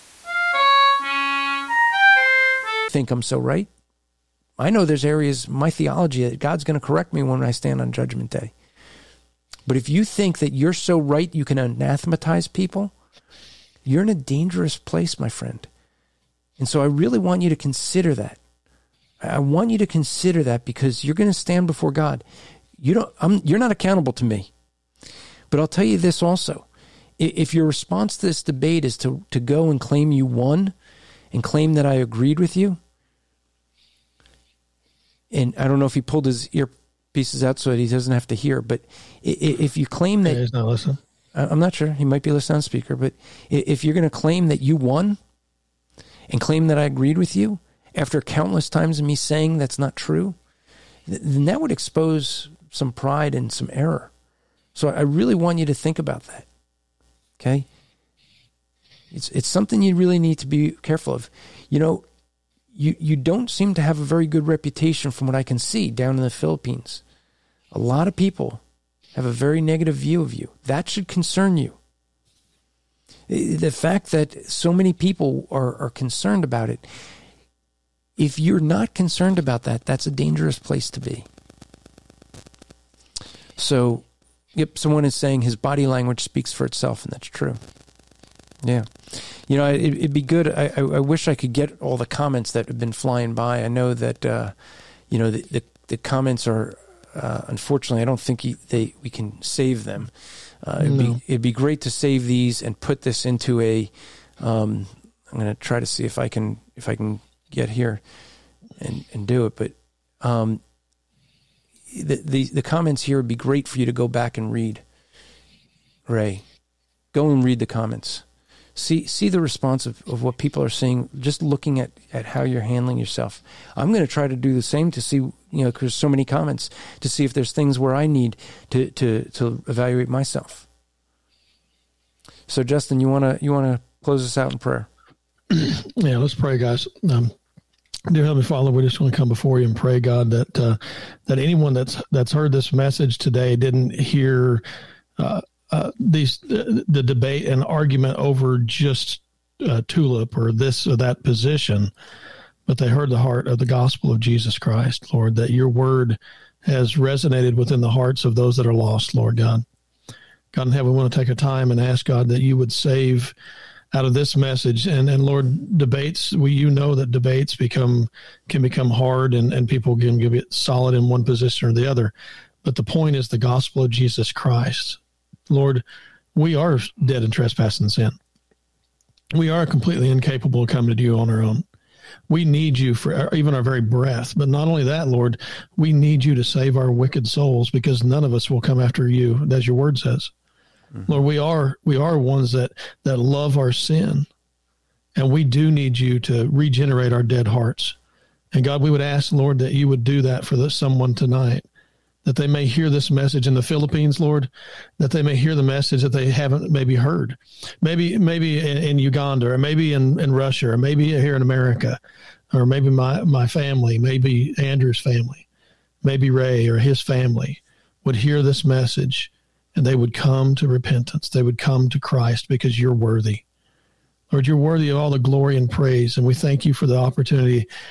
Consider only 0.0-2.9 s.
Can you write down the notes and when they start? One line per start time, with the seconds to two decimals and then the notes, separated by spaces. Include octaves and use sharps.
0.26 F5
0.53 C#5
1.02 C#4
1.69 A#5
1.93 G5
2.16 C5
2.66 A4